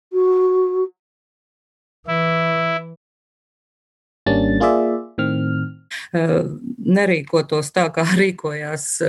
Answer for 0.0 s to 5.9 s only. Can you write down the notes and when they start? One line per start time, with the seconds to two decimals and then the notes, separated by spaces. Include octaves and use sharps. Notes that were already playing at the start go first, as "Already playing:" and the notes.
0.12 F#4
2.08 E3 E4
4.26 G#1 G3 A#3 C#4 D4 A6
4.60 A#3 F4 G#4 D5 E5
5.18 A2 D#3 C4 F6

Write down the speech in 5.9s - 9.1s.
nerīkotos tā, kā rīkojās,